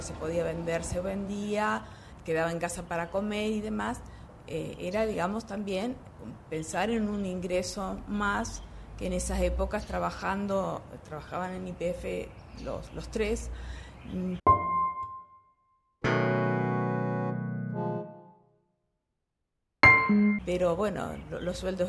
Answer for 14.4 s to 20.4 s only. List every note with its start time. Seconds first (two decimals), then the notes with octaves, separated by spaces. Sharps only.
14.47 C6
16.04 B2 D#3 F#3 A3 C#4 F#4 B4
17.72 F3 G#3
19.83 C6 C7
20.09 G#3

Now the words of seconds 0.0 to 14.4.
que se podía vender se vendía, quedaba en casa para comer y demás, eh, era, digamos, también pensar en un ingreso más que en esas épocas trabajando, trabajaban en IPF los, los tres, mm,